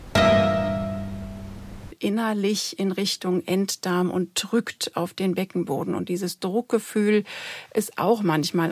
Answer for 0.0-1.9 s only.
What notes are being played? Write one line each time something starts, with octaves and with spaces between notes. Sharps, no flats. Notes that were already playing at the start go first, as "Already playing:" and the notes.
G2 A#2 E3 A#3 D#5 E5